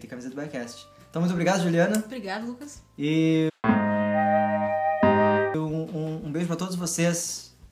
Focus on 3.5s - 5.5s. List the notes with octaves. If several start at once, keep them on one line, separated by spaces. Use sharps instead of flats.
A2
G#2 D#5
G5
D#5
G#2 G4